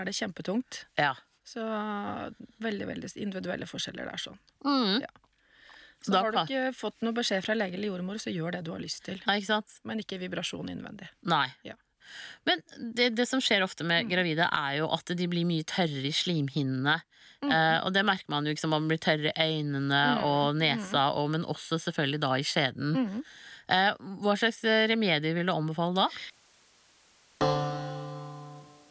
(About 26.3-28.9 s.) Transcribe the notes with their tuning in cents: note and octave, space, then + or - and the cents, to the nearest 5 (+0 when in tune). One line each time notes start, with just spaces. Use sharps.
D3 +0 C4 +5